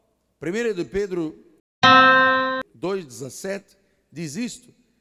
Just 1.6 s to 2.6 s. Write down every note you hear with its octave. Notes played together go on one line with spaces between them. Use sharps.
C4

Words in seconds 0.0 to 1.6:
1 de Pedro